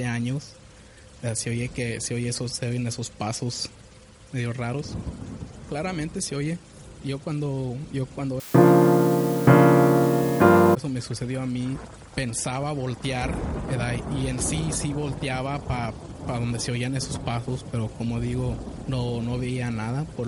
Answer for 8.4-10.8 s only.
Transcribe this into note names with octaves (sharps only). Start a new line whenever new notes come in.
C#3 F3 A#3 D4 F4
C#3 F3 A#3 D4 F4
G2 F3 A#3 D4 F4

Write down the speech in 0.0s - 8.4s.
años. Eh, se oye que se oye esos, se oyen esos pasos medio raros. Claramente se oye. Yo cuando, yo cuando